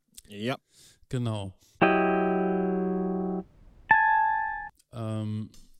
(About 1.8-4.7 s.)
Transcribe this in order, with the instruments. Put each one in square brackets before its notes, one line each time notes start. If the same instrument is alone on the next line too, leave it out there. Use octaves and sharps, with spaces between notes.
[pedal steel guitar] F#3 E4 G4 D#5
G#5 A5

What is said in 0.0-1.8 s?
Ja. Genau.